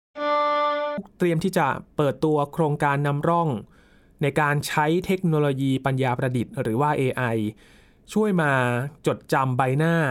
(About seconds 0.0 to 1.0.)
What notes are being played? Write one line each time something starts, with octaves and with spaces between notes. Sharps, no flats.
D4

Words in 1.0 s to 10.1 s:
เตรียมที่จะเปิดตัวโครงการนำร่อง ในการใช้เทคโนโลยีปัญญาประดิษฐ์หรือว่า AI ช่วยมาจดจำใบหน้า